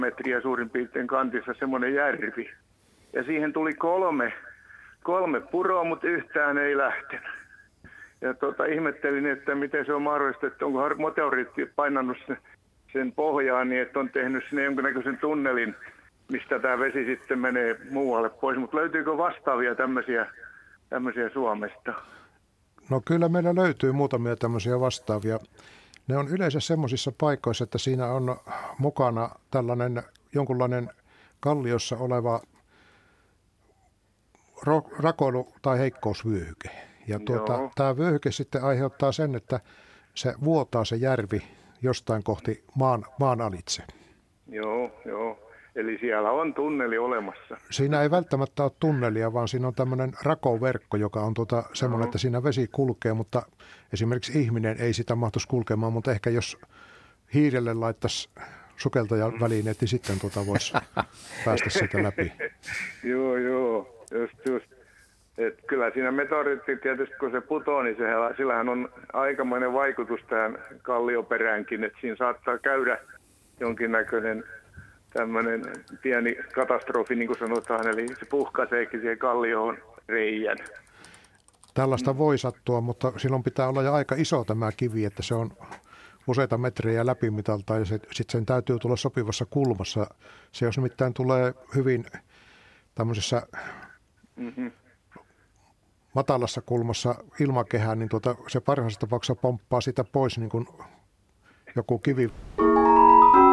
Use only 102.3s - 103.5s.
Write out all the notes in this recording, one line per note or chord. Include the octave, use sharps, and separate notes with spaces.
A#3 E4 G#4 C#6
G#5
A#5
B5
B5
D#6
C#4 F#4 E6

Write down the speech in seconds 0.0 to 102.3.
metriä suurin piirtein kantissa semmoinen järvi. Ja siihen tuli kolme, kolme puroa, mutta yhtään ei lähtenyt. Ja tota, ihmettelin, että miten se on mahdollista, että onko meteoriitti painannut sen, sen pohjaan niin, että on tehnyt sinne jonkinnäköisen tunnelin, mistä tämä vesi sitten menee muualle pois. Mutta löytyykö vastaavia tämmöisiä, tämmöisiä Suomesta? No kyllä meillä löytyy muutamia tämmöisiä vastaavia. Ne on yleensä semmoisissa paikoissa, että siinä on mukana tällainen jonkunlainen kalliossa oleva rakoilu- tai heikkousvyöhyke. Ja tuota, tämä vyöhyke sitten aiheuttaa sen, että se vuotaa se järvi jostain kohti maan, maan alitse. Joo, joo. Eli siellä on tunneli olemassa. Siinä ei välttämättä ole tunnelia, vaan siinä on tämmöinen rakoverkko, joka on tuota semmoinen, no. että siinä vesi kulkee, mutta esimerkiksi ihminen ei sitä mahtuisi kulkemaan, mutta ehkä jos hiirelle laittaisi sukeltajan mm. välineet, niin sitten tuota voisi päästä siitä läpi. joo, joo, just, just. Et kyllä siinä meteoriitti tietysti, kun se putoo, niin se, sillähän on aikamoinen vaikutus tähän kallioperäänkin, että siinä saattaa käydä jonkinnäköinen tämmöinen pieni katastrofi, niin kuin sanotaan, eli se puhkaiseekin siihen kallioon reijän. Tällaista voi sattua, mutta silloin pitää olla jo aika iso tämä kivi, että se on useita metrejä läpimitalta ja sitten sen täytyy tulla sopivassa kulmassa. Se jos nimittäin tulee hyvin tämmöisessä mm-hmm. matalassa kulmassa ilmakehään, niin tuota, se parhaassa tapauksessa pomppaa sitä pois niin kuin joku kivi